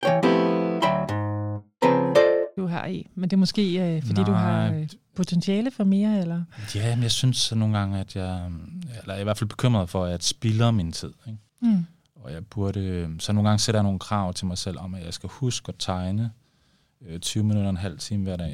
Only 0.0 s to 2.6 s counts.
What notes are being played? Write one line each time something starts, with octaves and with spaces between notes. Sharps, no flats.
E3 C#5 G5
F3 A3 B3 C4 E4 G4
D2 F#3 E5 G5 B5 C6
G#2
C#3 F3 C4 G#4 B4 A#5
F4 A4 C5 D5 D#5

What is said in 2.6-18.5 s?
du har i. Men det er måske, øh, fordi Nej. du har øh, potentiale for mere, eller? Ja, men jeg synes så nogle gange, at jeg... Eller jeg er i hvert fald bekymret for, at jeg spilder min tid. Ikke? Mm. Og jeg burde, så nogle gange sætter jeg nogle krav til mig selv om, at jeg skal huske at tegne øh, 20 minutter og en halv time hver dag.